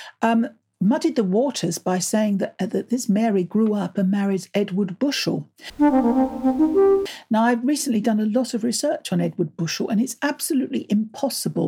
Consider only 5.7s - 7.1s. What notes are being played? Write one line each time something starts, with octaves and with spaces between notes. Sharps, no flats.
D4
C4
A#3
C4
C4
D#4
G4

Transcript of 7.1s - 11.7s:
Now, I've recently done a lot of research on Edward Bushell, and it's absolutely impossible